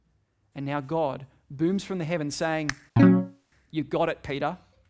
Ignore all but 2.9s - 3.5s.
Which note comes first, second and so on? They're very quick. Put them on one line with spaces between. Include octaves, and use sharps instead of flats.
A#2 C#4 F#3